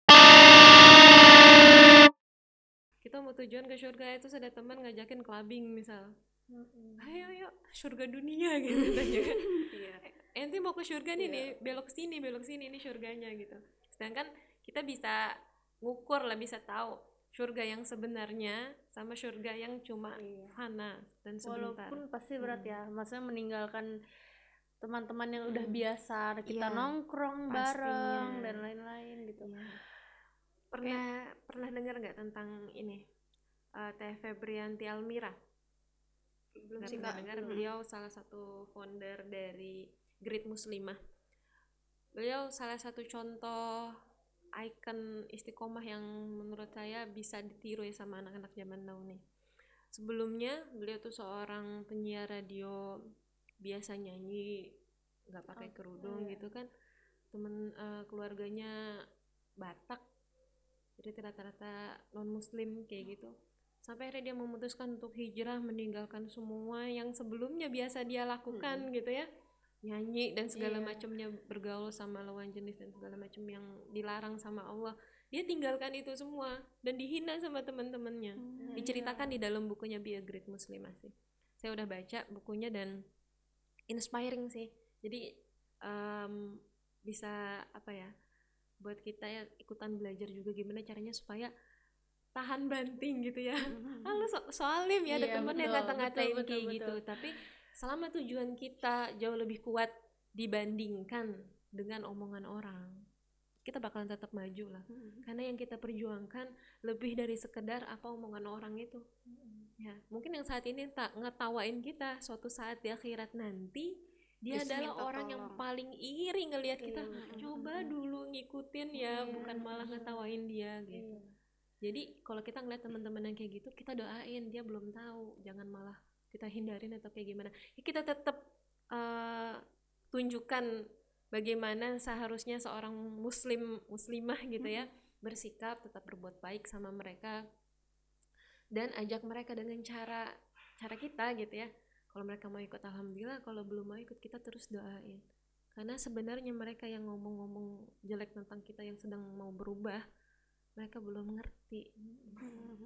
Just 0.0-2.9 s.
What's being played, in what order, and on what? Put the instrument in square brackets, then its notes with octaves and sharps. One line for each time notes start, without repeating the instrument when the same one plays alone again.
[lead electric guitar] D4 D#4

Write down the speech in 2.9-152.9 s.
Kita mau tujuan ke surga itu ada teman ngajakin clubbing misal. Ayo ayo surga dunia gitu katanya kan. Iya. Eh, Ente mau ke surga nih Iya. nih, belok sini, belok sini ini surganya gitu. Sedangkan kita bisa ngukur lah, bisa tahu surga yang sebenarnya sama surga yang cuma Iya. fana dan sebentar. walaupun pasti berat ya maksudnya meninggalkan teman-teman yang udah Hmm. biasa kita Iya, nongkrong pastinya. bareng dan lain-lain gitu Iya. Pernah pernah dengar nggak tentang ini? eh, Teh Febrianti Almira. belum sih kak dengar beliau salah satu founder dari Great Muslimah beliau salah satu contoh icon istiqomah yang menurut saya bisa ditiru ya sama anak-anak zaman now nih. Sebelumnya beliau tuh seorang penyiar radio biasa nyanyi nggak pakai Oh, kerudung gitu kan. Temen eh, keluarganya Batak. Jadi rata-rata non muslim kayak gitu. Sampai akhirnya dia memutuskan untuk hijrah meninggalkan semua yang sebelumnya biasa dia lakukan gitu ya nyanyi dan segala Iya. macamnya bergaul sama lawan jenis dan segala macam yang dilarang sama Allah dia tinggalkan itu semua dan dihina sama teman-temannya. Hmm, diceritakan di dalam bukunya Be a Great Muslimah sih saya udah baca bukunya dan inspiring sih. Jadi em, bisa apa ya buat kita ya ikutan belajar juga gimana caranya supaya tahan banting gitu ya. Halo so soalim ya ada Iya, temen yang betul, ngata-ngatain betul, kayak gitu. tapi selama tujuan kita jauh lebih kuat dibandingkan dengan omongan orang kita bakalan tetap maju lah karena yang kita perjuangkan lebih dari sekedar apa omongan orang itu ya mungkin yang saat ini tak ngetawain kita suatu saat di akhirat nanti dia Justru adalah orang yang tolong. paling iri ngelihat kita Iya. coba dulu ngikutin ya Iya. bukan malah ngetawain dia gitu Iya. jadi kalau kita ngeliat teman-teman yang kayak gitu kita doain dia belum tahu jangan malah kita hindarin atau kayak gimana. Ya, kita tetap eh, tunjukkan bagaimana seharusnya seorang muslim muslimah gitu ya bersikap tetap berbuat baik sama mereka dan ajak mereka dengan cara cara kita gitu ya. Kalau mereka mau ikut alhamdulillah. Kalau belum mau ikut kita terus doain. Karena sebenarnya mereka yang ngomong-ngomong jelek tentang kita yang sedang mau berubah mereka belum ngerti.